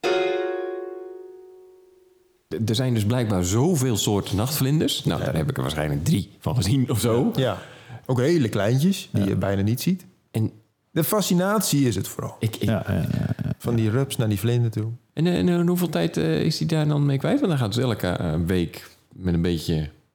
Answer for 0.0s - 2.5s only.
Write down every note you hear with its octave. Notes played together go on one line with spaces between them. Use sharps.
F4 F#4 G#4 A#4 C#5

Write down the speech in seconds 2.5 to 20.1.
er zijn dus blijkbaar zoveel soorten nachtvlinders. Nou, daar heb ik er waarschijnlijk drie van gezien of zo. Ja. Ook hele kleintjes, die je bijna niet ziet. En De fascinatie is het vooral. ik, ik, Ja, ja, ja. Van die rups naar die vlinder toe. En, eh, en, hoeveel tijd is hij daar dan mee kwijt? Want dan gaat dus elke week met een beetje...